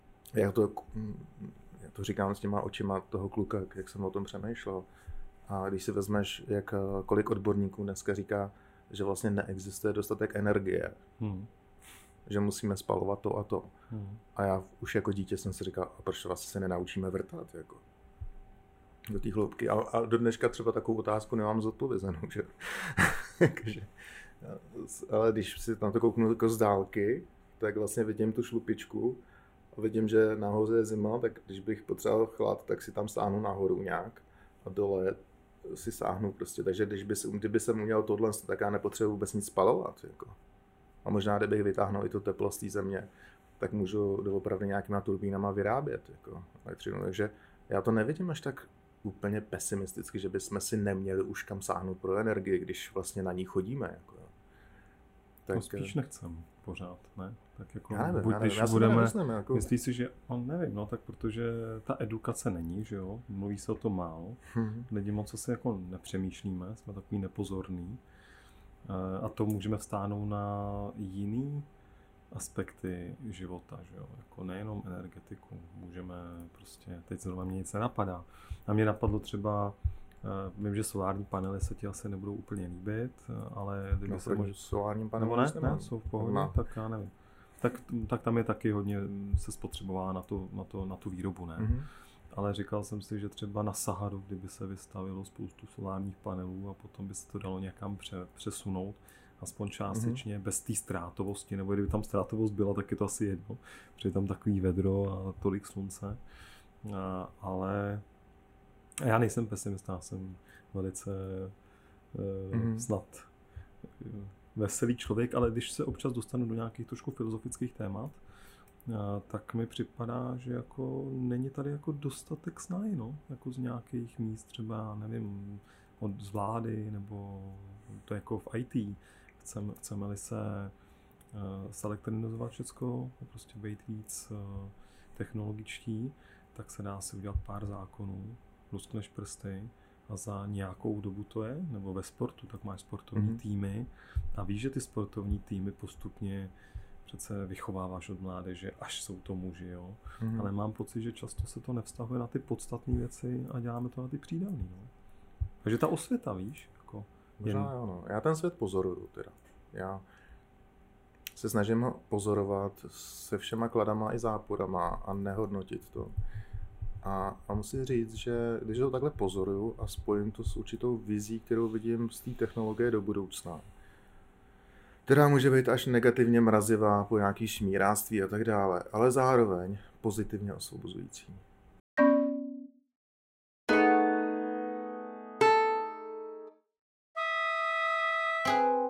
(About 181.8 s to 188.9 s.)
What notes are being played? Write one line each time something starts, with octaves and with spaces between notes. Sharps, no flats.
B3 C#4 D5 G6 A#6
A3 B3 D#4 G#4 C#6
A4
E5 D#6
C4 G#4 B4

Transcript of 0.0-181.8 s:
jak to já to říkám s těma očima toho kluka, jak jsem o tom přemýšlel. A když si vezmeš, jak kolik odborníků dneska říká, že vlastně neexistuje dostatek energie, hmm. že musíme spalovat to a to. Hmm. A já už jako dítě jsem si říkal, a proč vlastně se nenaučíme vrtat, jako do té hloubky. A, a do dneška třeba takovou otázku nemám zodpovězenou, že? Takže, ale když si na to kouknu jako z dálky, tak vlastně vidím tu šlupičku vidím, že nahoře je zima, tak když bych potřeboval chlad, tak si tam sáhnu nahoru nějak a dole si sáhnu prostě. Takže když by, kdyby jsem uměl tohle, tak já nepotřebuji vůbec nic spalovat. Jako. A možná, kdybych vytáhnul i to teplo z té země, tak můžu doopravdy nějakýma turbínama vyrábět jako elektřinu. Takže já to nevidím až tak úplně pesimisticky, že bychom si neměli už kam sáhnout pro energii, když vlastně na ní chodíme. Jako. Tak, to spíš nechcem pořád, ne? Tak jako já nevím, buď já nevím, když já budeme, nemyslím, jako... myslíš si, že, on nevím, no tak protože ta edukace není, že jo, mluví se o to málo, hmm. lidi moc asi jako nepřemýšlíme, jsme takový nepozorný eh, a to můžeme vstáhnout na jiný aspekty života, že jo? Jako nejenom energetiku, můžeme prostě, teď zrovna mě nic nenapadá. A mě napadlo třeba Eh, vím, že solární panely se ti asi nebudou úplně líbit, ale kdyby no, se možná... Solární panely ne, ne, jsou v pohodě, no. tak já nevím. Tak, tak tam je taky hodně se spotřebová na, to, na, to, na tu výrobu, ne? Mm-hmm. Ale říkal jsem si, že třeba na Saharu, kdyby se vystavilo spoustu solárních panelů a potom by se to dalo někam pře, přesunout, aspoň částečně, mm-hmm. bez té ztrátovosti, nebo kdyby tam ztrátovost byla, tak je to asi jedno, protože je tam takový vedro a tolik slunce. A, ale já nejsem pesimista, jsem velice uh, mm-hmm. snad uh, veselý člověk, ale když se občas dostanu do nějakých trošku filozofických témat, uh, tak mi připadá, že jako není tady jako dostatek snahy, no, jako z nějakých míst třeba, nevím, od z vlády, nebo to jako v IT. Chceme, chceme-li se selektrinizovat všechno, prostě být víc technologičtí, tak se dá si udělat pár zákonů, luskneš prsty a za nějakou dobu to je, nebo ve sportu, tak máš sportovní mm-hmm. týmy a víš, že ty sportovní týmy postupně přece vychováváš od mládeže, až jsou to muži, jo. Mm-hmm. Ale mám pocit, že často se to nevztahuje na ty podstatné věci a děláme to na ty přídavné, no. Takže ta osvěta, víš, jako... Možná jen... jo, no. Já ten svět pozoruju teda. Já se snažím pozorovat se všema kladama i záporama a nehodnotit to. A, a musím říct, že když to takhle pozoruju a spojím to s určitou vizí, kterou vidím z té technologie do budoucna, která může být až negativně mrazivá po nějaký šmíráctví a tak dále, ale zároveň pozitivně osvobozující.